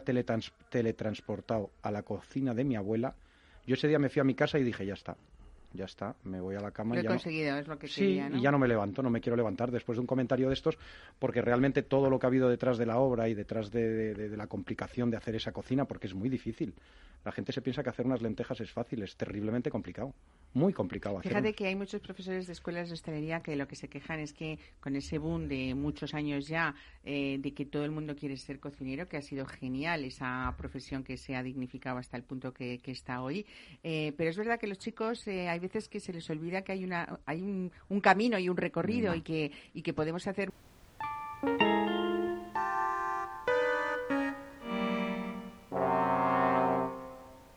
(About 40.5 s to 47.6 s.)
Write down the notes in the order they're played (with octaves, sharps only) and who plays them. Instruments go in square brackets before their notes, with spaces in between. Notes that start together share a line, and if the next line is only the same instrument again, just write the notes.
[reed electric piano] A5 D6
C#4 A#4
[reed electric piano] G#3 E4 A4 [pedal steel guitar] G#4 A#5
[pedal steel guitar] F4
[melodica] F4 G4 [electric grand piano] A5
[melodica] D4 D#4 D5 [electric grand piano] B4
[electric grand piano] C#4 [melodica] D#5 G#5 A#5
[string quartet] F#3 G3 A#3 E4 D5
[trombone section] F#2 C3